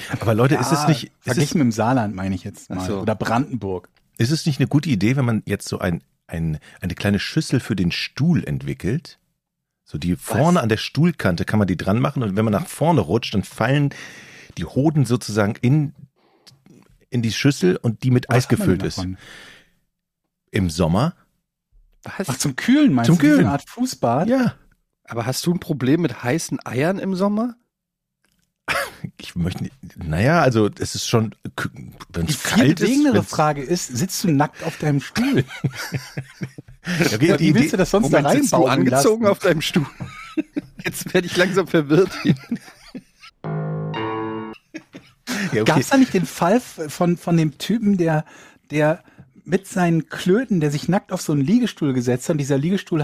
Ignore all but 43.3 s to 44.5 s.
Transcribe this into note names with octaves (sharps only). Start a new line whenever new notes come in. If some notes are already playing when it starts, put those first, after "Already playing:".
G#1
A2 A#5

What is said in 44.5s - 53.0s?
okay. Gab es da nicht den Fall von, von dem Typen, der, der mit seinen Klöten, der sich nackt auf so einen Liegestuhl gesetzt hat und dieser Liegestuhl